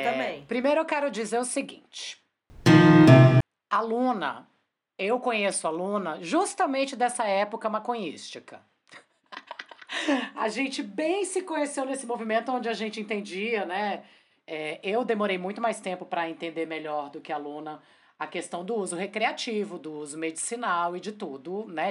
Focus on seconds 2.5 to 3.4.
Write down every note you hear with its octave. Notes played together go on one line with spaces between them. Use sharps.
D#3 F3
C3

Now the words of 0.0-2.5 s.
Eu também. Primeiro eu quero dizer o seguinte.